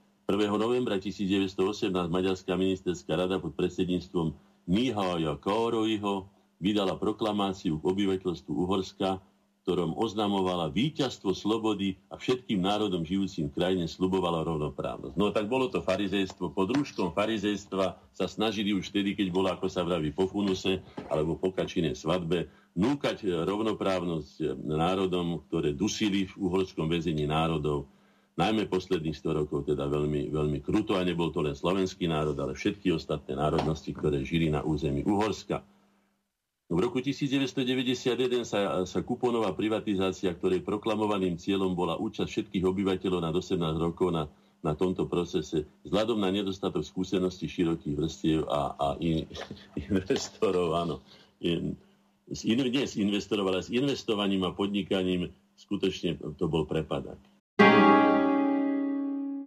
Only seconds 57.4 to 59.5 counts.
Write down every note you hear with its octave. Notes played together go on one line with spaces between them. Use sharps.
C#4 D#4 G4 G#4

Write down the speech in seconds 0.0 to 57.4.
1. novembra 1918 Maďarská ministerská rada pod predsedníctvom Mihája Kóroiho vydala proklamáciu k obyvateľstvu Uhorska, ktorom oznamovala víťazstvo slobody a všetkým národom žijúcim v krajine slubovala rovnoprávnosť. No tak bolo to farizejstvo. Pod rúškom farizejstva sa snažili už vtedy, keď bolo, ako sa vraví, po funuse alebo po kačinej svadbe, núkať rovnoprávnosť národom, ktoré dusili v uhorskom väzení národov, najmä posledných 100 rokov, teda veľmi, veľmi kruto a nebol to len slovenský národ, ale všetky ostatné národnosti, ktoré žili na území Uhorska. V roku 1991 sa, sa kuponová privatizácia, ktorej proklamovaným cieľom bola účasť všetkých obyvateľov na 18 rokov na, na tomto procese, vzhľadom na nedostatok skúseností širokých vrstiev a, a in, investorov, áno, in, nie s investorom, ale s investovaním a podnikaním skutočne to bol prepadak.